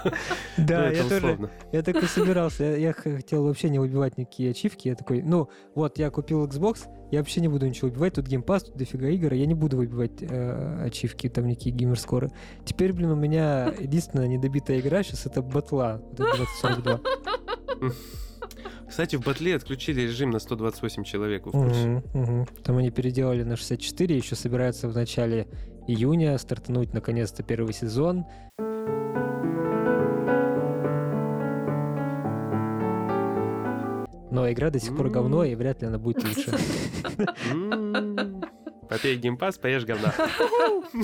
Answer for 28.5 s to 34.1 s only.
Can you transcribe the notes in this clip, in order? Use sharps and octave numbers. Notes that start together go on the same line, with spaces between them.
A3 A4
C#3 A4
C#3 B3 B4
E3
B4
A4
A3
B3 B4
C#3
B3 C#4 B4
D3
D3
A3
C#4
D3
C#4
A2
A2
F#3 A4
C#4 G4
A2 A4
B3 C#4 B4
G4